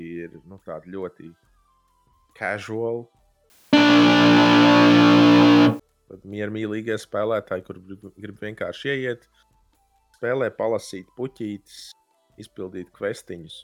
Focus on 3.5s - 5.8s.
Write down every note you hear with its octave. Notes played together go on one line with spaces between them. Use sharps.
A#2 D4